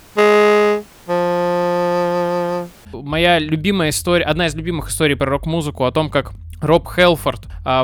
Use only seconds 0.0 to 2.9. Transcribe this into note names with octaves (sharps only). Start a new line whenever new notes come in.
G#3
F3